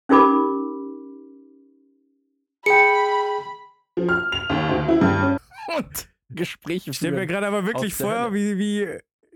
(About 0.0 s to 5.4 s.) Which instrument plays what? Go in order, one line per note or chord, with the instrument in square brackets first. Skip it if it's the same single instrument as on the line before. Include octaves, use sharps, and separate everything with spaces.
[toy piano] C#4 D#4 G4 A#4 B5 D6
[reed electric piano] G#4 G5 [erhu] B5 [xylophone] C#7
[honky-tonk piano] F3
F6
F7
D#2
D2
E4
G2
C#4